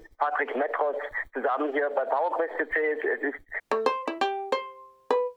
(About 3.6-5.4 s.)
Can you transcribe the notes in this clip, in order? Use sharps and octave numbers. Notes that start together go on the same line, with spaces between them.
A3
C5
E4
G4
C5
B4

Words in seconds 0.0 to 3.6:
Patrick Metros zusammen hier bei PowerQuest ist. Es ist